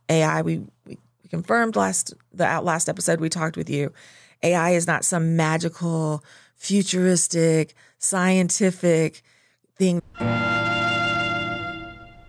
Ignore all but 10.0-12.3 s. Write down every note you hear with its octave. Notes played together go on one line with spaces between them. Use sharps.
G2 A#2 E3 F5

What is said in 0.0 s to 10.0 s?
AI. We we, confirmed last the out last episode we talked with you. AI is not some magical, futuristic, scientific thing